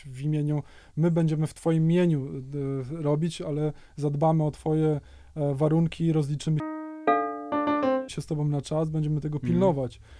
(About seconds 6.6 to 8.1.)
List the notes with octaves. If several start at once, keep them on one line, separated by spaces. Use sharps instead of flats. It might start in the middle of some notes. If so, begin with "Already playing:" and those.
Already playing: D#4
D4 A4 D5 F5
D4
D4
C4